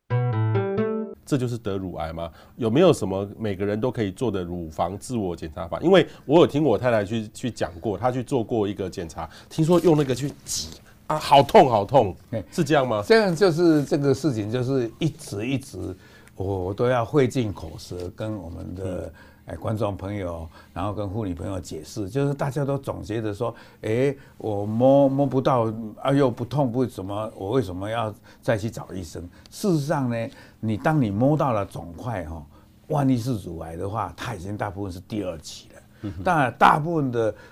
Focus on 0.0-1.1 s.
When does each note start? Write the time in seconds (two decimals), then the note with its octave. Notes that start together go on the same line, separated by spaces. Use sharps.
0.10 B2
0.33 A2
0.55 G3
0.77 A3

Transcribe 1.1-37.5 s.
这就是得乳癌吗？有没有什么每个人都可以做的乳房自我检查法？因为我有听我太太去去讲过，她去做过一个检查，听说用那个去挤啊，好痛好痛，是这样吗？这样就是这个事情，就是一直一直，我都要费尽口舌跟我们的。哎，观众朋友，然后跟妇女朋友解释，就是大家都总结的说，哎，我摸摸不到，啊又不痛，不怎么，我为什么要再去找医生？事实上呢，你当你摸到了肿块哈，万一是乳癌的话，它已经大部分是第二期了。当然，大部分的